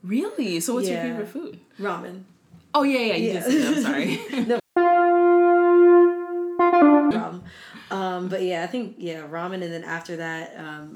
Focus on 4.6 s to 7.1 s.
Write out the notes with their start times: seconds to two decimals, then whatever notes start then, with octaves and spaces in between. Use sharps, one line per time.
4.76 F4
6.59 F4
6.73 F4
6.82 D4